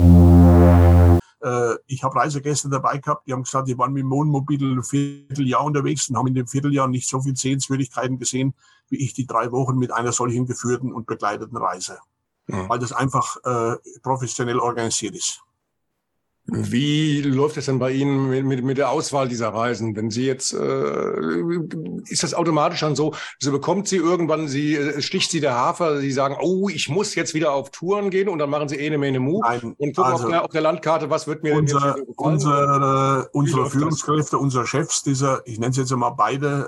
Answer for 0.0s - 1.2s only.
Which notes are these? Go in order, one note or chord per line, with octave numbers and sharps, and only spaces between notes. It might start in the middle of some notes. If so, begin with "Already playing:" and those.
Already playing: F2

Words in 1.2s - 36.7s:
äh, ich habe Reisegäste dabei gehabt, die haben gesagt, die waren mit dem Wohnmobil ein Vierteljahr unterwegs und haben in dem Vierteljahr nicht so viel Sehenswürdigkeiten gesehen, wie ich die drei Wochen mit einer solchen geführten und begleiteten Reise. Mhm. Weil das einfach äh, professionell organisiert ist. Wie läuft es denn bei Ihnen mit, mit, mit der Auswahl dieser Reisen? Wenn Sie jetzt, äh, ist das automatisch dann so, so bekommt Sie irgendwann, Sie äh, sticht Sie der Hafer, Sie sagen, oh, ich muss jetzt wieder auf Touren gehen und dann machen Sie eh eine Menge Move Nein, und gucken also, auf, der, auf der Landkarte, was wird mir unser, denn jetzt unsere, unsere Führungskräfte, unsere Chefs dieser, ich nenne es jetzt mal beide